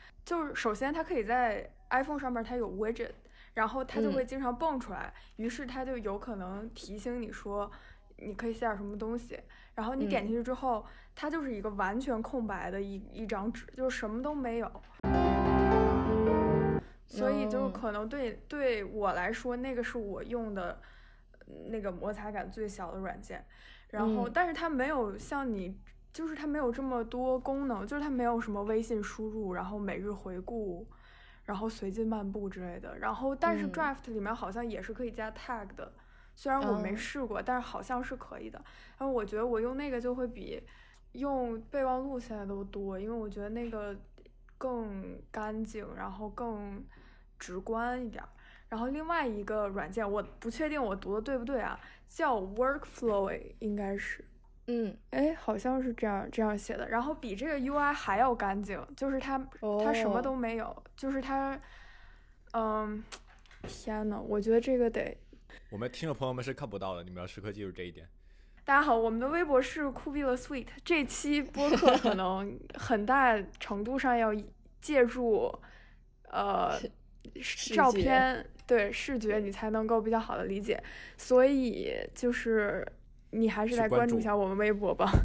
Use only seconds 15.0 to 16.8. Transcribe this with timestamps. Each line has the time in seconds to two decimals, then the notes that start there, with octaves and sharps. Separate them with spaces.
15.03 C2 G4
15.14 F4
15.24 G3 G4
15.34 F4
15.45 C2 G4
15.59 G4
15.65 C3
15.71 A4
15.85 F2
16.06 A3
16.26 D#4 A#4
16.40 G4
16.47 D#3
16.54 G4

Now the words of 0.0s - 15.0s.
就是首先它可以在 iPhone 上面它有 widget，然后它就会经常蹦出来，于是它就有可能提醒你说。你可以写点什么东西，然后你点进去之后，它就是一个完全空白的一一张纸，就是什么都没有，